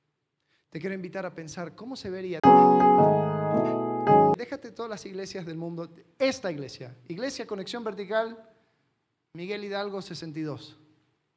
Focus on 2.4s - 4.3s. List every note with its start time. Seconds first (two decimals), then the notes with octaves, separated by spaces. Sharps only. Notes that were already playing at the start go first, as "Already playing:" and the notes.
2.43 C#3 F#3 B3 G#4
2.80 G#4
2.98 G#2 D#3 A3 D#4
3.52 B2 A3 E4
4.07 G#2 D#3 F#3 C#4 G#4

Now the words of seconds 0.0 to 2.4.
Te quiero invitar a pensar cómo se vería.